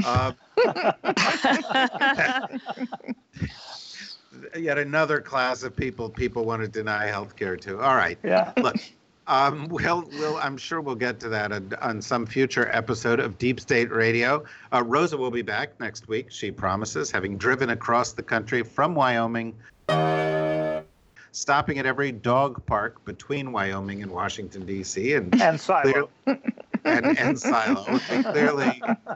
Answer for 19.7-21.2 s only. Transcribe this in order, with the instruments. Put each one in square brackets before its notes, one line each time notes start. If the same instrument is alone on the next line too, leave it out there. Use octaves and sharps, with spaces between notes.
[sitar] D#2 D#5